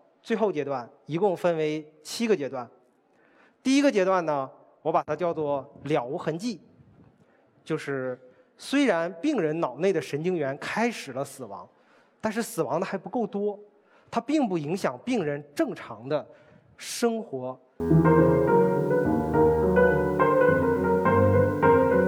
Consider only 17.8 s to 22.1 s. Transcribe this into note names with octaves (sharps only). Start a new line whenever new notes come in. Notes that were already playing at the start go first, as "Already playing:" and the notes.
Already playing: E2
E3
A#4 C5
C#3
F#3 A#4
D3
B4
D#2
D#2 A#4
F#3
B4
D3
D3 A#4 C5
B4
F2
A#4
F#3
A#4
G1 A#4 C5
D3 B4
F2 A#4 C5
F#3 B4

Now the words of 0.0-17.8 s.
最后阶段，一共分为七个阶段。第一个阶段呢，我把它叫做了无痕迹，就是虽然病人脑内的神经元开始了死亡，但是死亡的还不够多，它并不影响病人正常的生活